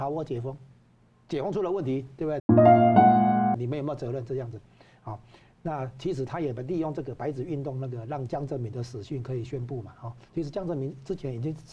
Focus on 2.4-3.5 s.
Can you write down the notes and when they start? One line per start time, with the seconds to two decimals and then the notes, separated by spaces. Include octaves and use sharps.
2.49 A#2
2.57 D#5
2.65 F5
2.96 G#3 F#5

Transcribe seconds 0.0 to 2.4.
好，我解封，解封出了问题，对不对？